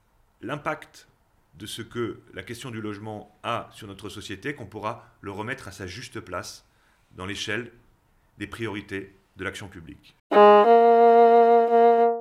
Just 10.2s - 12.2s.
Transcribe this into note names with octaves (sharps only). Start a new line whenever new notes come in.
G#3
A#3
A#3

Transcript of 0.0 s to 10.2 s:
l'impact de ce que la question du logement a sur notre société qu'on pourra le remettre à sa juste place dans l'échelle des priorités de l'action publique.